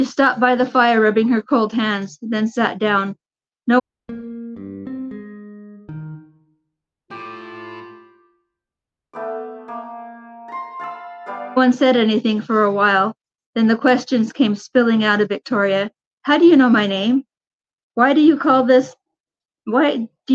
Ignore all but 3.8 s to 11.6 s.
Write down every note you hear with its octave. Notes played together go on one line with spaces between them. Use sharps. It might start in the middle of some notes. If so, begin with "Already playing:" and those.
A#3
G2
C4
G#3
D#3
A2 F4 G4
A3 B3 D6
A#3
A#5 C6
F5 A5 B5 E6
G3 B3 D5 F5